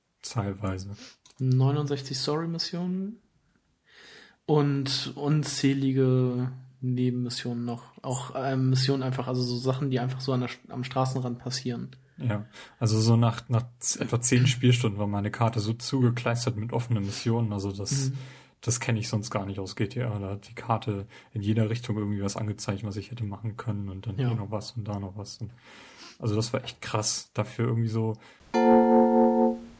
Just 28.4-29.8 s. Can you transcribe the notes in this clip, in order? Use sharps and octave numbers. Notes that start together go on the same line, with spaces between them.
A#3 F4 A4 C5 F#5 A5